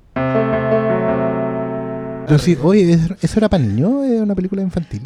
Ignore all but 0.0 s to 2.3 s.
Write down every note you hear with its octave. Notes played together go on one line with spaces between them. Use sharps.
C3
A3
C3
A3
F#3
C3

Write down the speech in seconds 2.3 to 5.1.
tú decís, oye, ¿es- ¿eso era para niños? ¿Es una película infantil?